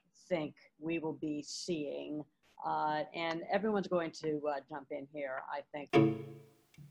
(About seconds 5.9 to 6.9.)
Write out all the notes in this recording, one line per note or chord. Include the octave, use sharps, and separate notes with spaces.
A2 C#3 E4 F4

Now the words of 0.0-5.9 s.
think we will be seeing uh, and everyone's going to uh, jump in here, I think.